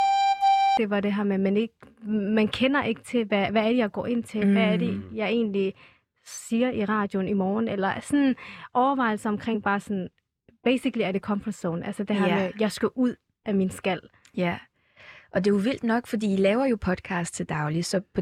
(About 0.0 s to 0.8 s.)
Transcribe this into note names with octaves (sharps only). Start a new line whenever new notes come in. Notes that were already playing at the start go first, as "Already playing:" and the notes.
Already playing: G5
G5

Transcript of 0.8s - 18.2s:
Det var det her med, at man, ikke, man kender ikke til, hvad, hvad er det, jeg går ind til? Hvad er det, Mm. jeg egentlig siger i radioen i morgen? Eller sådan overvejelser omkring bare sådan, basically er det comfort zone. Altså det her Ja. med, jeg skal ud af min skal. Ja, og det er jo vildt nok, fordi I laver jo podcast til daglig, så på